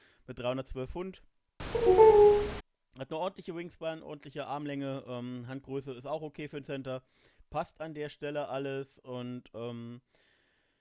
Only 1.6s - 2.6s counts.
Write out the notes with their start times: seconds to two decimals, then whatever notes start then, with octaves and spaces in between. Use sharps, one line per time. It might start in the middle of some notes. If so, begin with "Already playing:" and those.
1.75 A#4
1.86 F#4
1.98 A4
2.10 G#4